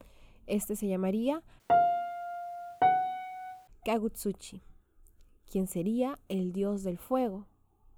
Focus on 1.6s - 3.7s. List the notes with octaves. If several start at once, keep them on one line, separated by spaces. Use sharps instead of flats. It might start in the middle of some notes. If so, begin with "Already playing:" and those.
F5
F#5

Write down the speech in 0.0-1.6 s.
Este se llamaría